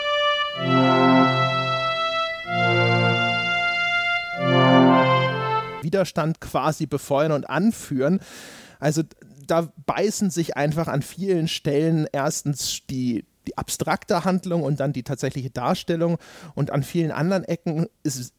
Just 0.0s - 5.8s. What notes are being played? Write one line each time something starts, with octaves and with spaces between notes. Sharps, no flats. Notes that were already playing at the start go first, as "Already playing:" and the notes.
Already playing: D5
C3 F3 E5
A#2 F3 F5
C3 F3 D5
C5
A4